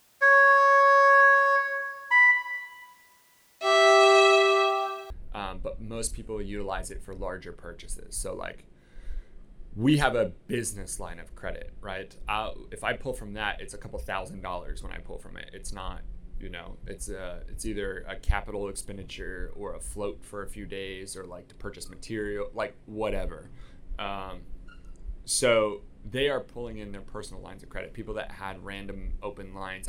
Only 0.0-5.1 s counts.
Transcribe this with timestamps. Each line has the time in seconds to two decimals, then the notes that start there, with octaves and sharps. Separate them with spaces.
0.22 C#5
2.11 B5
3.64 G4 E5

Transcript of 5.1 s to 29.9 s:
Um, but most people utilize it for larger purchases. So, like, we have a business line of credit, right? if I pull from that, it's a couple thousand dollars when I pull from it. It's not, you know, it's a, it's either a capital expenditure or a float for a few days or like to purchase material, like whatever. Um, so they are pulling in their personal lines of credit. People that had random open lines.